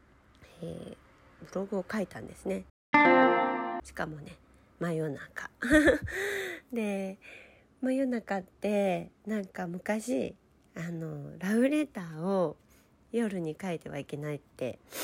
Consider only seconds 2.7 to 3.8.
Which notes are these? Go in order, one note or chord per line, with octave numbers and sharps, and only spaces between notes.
D4
F3 C4
A#3